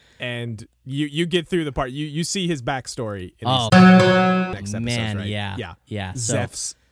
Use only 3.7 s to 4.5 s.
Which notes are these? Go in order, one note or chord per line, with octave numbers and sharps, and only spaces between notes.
F#3
F#3